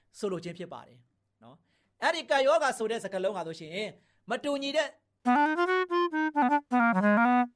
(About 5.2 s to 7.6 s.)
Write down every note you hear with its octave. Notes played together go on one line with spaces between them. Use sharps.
B3
D4
D#4
F4
F#4
F4
D#4
D4
B3
D4
B3
A#3
F#3
G#3
A#3
B3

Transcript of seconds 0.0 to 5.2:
ဆိုလိုခြင်းဖြစ်ပါတယ်နော်အဲ့ဒီကာယောဂါဆိုတဲ့စကလုံးဟာဆိုရှင်မတူညီတဲ့